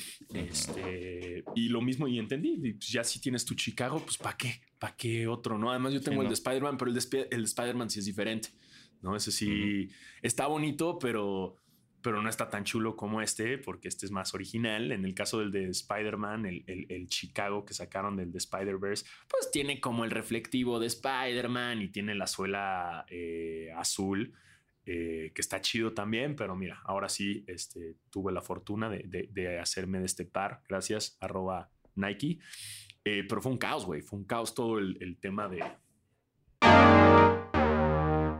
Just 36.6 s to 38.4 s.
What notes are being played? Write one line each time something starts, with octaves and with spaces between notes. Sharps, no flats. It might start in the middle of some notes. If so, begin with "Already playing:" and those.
F#2 D#3 G#3 A#3 D4
D#2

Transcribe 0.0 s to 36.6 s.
Este, y lo mismo, y entendí, pues ya si tienes tu Chicago, pues ¿para qué? ¿Para qué otro? No, además yo tengo el de Spider-Man, pero el de, el Spider-Man sí es diferente, ¿no? Ese sí está bonito, pero pero no está tan chulo como este, porque este es más original. En el caso del de Spider-Man, el, Chicago que sacaron del de Spider-Verse, pues tiene como el reflectivo de Spider-Man y tiene la suela eh, azul, eh, que está chido también, pero mira, ahora sí este, tuve la fortuna de, hacerme de este par, gracias, arroba Nike. Eh, pero fue un caos, güey, fue un caos todo el tema de,